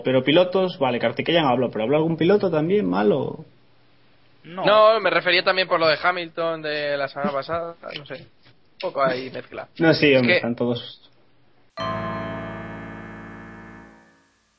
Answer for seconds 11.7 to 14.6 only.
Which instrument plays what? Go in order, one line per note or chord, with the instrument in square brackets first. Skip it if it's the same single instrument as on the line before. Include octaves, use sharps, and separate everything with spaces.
[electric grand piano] A1 F#2 D6 [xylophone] E5 C6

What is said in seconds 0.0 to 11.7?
pero pilotos, vale, Kartikeyan habló, pero ¿habló algún piloto también malo? No. me refería también por lo de Hamilton de la semana pasada, no sé. Un poco ahí mezcla. No, sí, Es hombre, que- están todos.